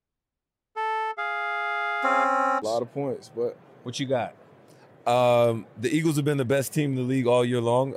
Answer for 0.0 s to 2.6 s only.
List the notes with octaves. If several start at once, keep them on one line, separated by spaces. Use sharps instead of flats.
A4
G#4 F5
C4 C#4